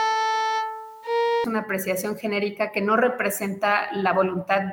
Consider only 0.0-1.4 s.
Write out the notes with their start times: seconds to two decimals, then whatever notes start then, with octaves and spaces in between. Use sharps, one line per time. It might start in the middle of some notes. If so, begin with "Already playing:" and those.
Already playing: A4
1.06 A#4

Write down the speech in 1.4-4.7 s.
una apreciación genérica que no representa la voluntad